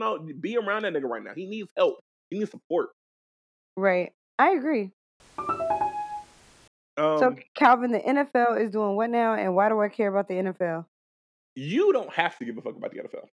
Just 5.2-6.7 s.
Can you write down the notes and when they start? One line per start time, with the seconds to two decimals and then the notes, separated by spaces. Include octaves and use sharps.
5.38 D6
5.49 E6
5.60 E5
5.70 G#5
5.81 G#5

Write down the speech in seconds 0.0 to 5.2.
No, be around that nigga right now. He needs help. He needs support. Right. I agree.